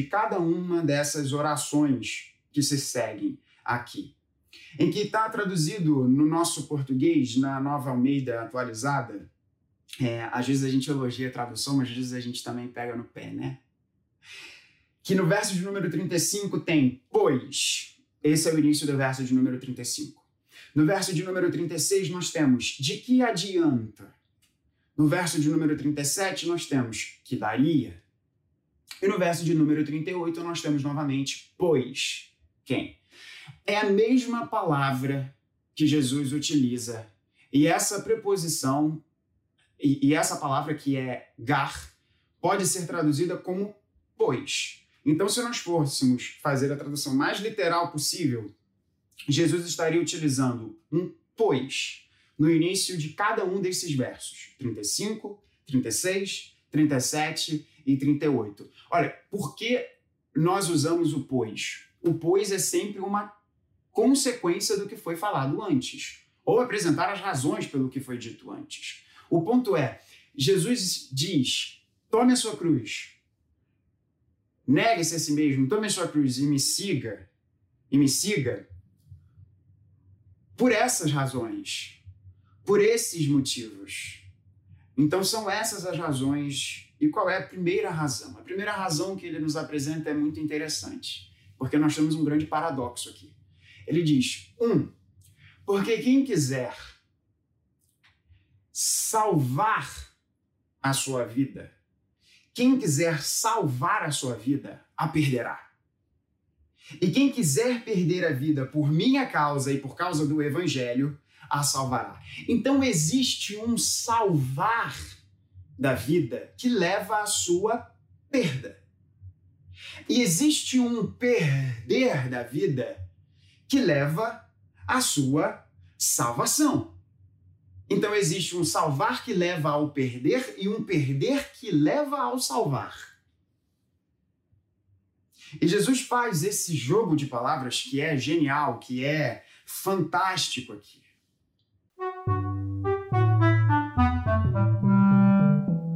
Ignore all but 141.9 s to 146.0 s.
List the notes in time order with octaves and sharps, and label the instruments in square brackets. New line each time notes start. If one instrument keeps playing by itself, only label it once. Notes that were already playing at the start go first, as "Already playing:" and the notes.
[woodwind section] F#4
[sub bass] G2 [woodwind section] F#4
[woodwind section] G4
[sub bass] A2 [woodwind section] F#4
[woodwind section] E4
D4
[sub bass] E2 [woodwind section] B3
[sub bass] F#2 [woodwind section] A3
[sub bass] B2
[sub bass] A2 [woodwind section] G3
[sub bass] B2 [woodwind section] G3
[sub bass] B2
D3
E3